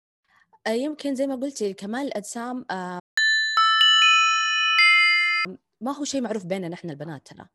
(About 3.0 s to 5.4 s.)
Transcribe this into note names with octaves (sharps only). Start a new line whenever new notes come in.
A6
E6
F#7
D#7
C7